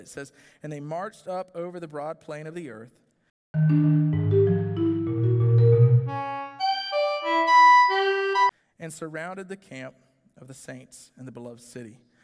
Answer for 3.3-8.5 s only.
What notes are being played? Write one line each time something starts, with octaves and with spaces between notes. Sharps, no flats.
D#3
D4
D#3
G#2
G4
F3
E4
A#2
F#4
A#2
A#4
B2
C#4
G5
D5
E4
B5
G4
B5